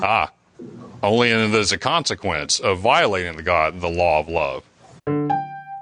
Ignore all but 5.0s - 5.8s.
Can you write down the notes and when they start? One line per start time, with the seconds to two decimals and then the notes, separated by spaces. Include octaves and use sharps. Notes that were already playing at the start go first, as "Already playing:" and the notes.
5.07 D3
5.30 G5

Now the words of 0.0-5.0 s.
Ah, only in that it's a consequence of violating the God, the law of love.